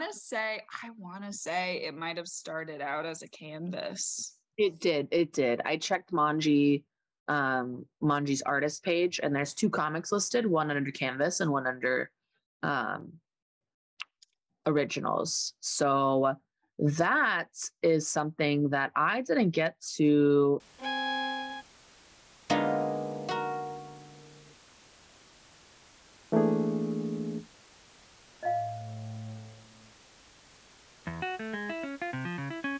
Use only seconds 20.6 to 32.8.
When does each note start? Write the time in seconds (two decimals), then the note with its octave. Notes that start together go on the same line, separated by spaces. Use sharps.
20.79 C4 G#5
22.50 D3 G#3 A#3 B3 D#4 F4
23.29 F#4 A#4
26.32 E3 A3 A#3 D4 G#4
28.43 A2 D#5 F5
31.07 E2
31.22 F#4
31.39 A3
31.53 G#3
31.69 E4
31.83 C#4
32.02 F4
32.13 C3
32.25 F3
32.38 C#3
32.50 E4
32.64 C#4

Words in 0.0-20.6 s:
to say, I want to say it might have started out as a canvas. It did. It did. I checked Mongie, um, Mongie's artist page, and there's two comics listed, one under canvas and one under um, originals. So that is something that I didn't get to